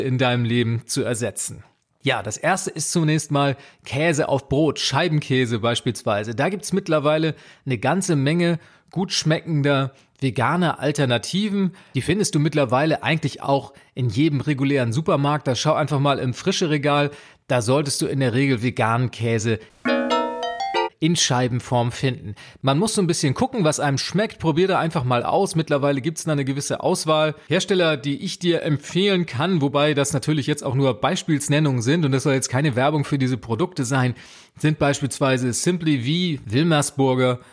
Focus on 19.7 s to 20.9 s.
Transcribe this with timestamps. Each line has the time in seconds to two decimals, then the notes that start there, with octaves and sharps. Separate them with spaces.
19.85 B3 C4 D#4 A#4 C#5 D#5
20.10 B4 E5 A#5 E6
20.43 F5
20.60 G5
20.74 F4 A4 C5 A5 A#5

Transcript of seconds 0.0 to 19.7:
in deinem Leben zu ersetzen. Ja, das erste ist zunächst mal Käse auf Brot, Scheibenkäse beispielsweise. Da gibt's mittlerweile eine ganze Menge gut schmeckender veganer Alternativen. Die findest du mittlerweile eigentlich auch in jedem regulären Supermarkt. Da schau einfach mal im frische Regal. Da solltest du in der Regel veganen Käse